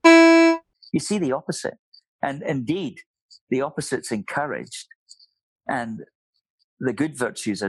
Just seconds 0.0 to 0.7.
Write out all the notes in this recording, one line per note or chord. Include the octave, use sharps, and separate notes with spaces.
E4